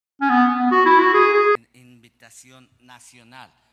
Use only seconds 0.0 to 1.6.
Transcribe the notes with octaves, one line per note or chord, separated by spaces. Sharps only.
C#4
B3
B3
F#4
E4
F#4
G#4
G#4